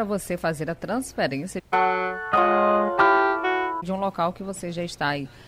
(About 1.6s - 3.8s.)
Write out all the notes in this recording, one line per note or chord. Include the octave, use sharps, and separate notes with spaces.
F#3 A4 F#5 C#6
G#3 F4 C#5 D#5 F#5 D#6
E4 G4 A5 D6 F6
F#4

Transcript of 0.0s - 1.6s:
você fazer a transferência